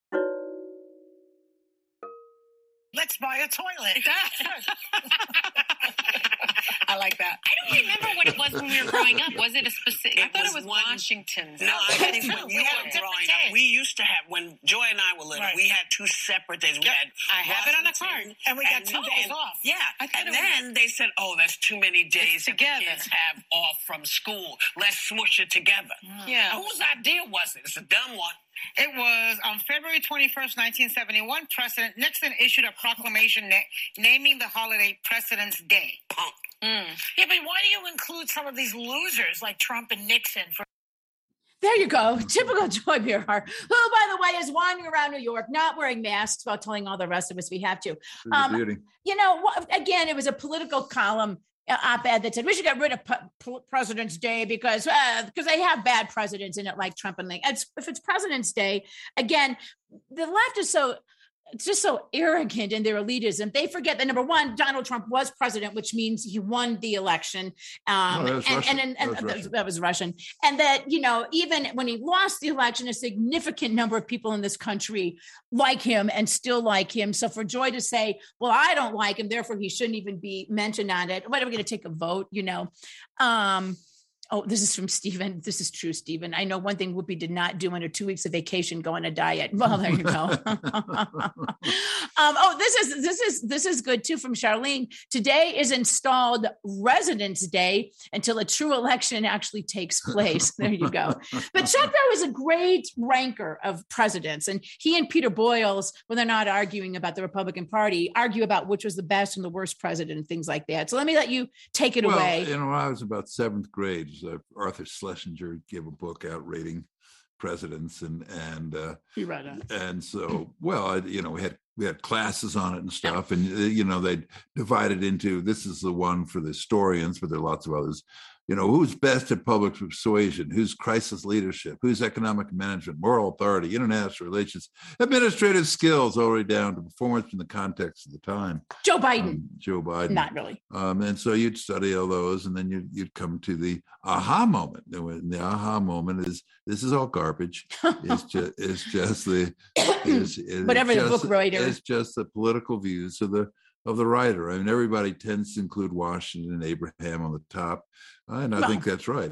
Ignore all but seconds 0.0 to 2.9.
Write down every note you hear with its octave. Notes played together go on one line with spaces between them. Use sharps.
D#4 E4 F#4 B4 C#5 D5
A#4